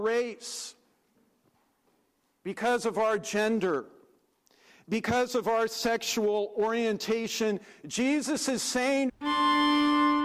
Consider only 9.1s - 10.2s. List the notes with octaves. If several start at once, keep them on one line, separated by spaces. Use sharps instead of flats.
D4 C6